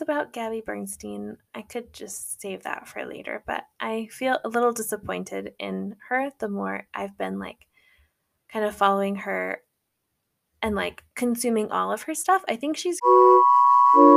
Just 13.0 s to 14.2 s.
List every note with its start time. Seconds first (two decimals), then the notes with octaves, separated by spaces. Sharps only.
13.03 F#4 B4 B5 C#6
13.94 D4 F4 A#4 C#5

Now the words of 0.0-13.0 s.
about Gabby Bernstein, I could just save that for later, but I feel a little disappointed in her the more I've been like kind of following her and like consuming all of her stuff. I think she's